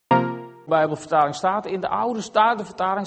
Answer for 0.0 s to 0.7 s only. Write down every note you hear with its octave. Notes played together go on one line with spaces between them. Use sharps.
C3 F3 A#3 A#4 A#5